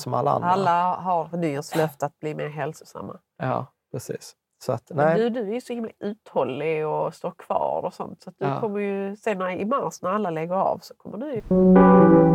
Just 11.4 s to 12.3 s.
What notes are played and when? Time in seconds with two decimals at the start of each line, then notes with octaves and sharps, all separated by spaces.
11.51 F#3
11.76 C#4 G4 B4
12.00 E3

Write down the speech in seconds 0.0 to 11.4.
som alla andra. Alla har nyårslöfte att bli mer hälsosamma. Ja, precis. Så att, nej. du, du är ju så himla uthållig och står kvar och sånt. Så att du Ja. kommer ju sen när- i mars när alla lägger av så kommer du ju...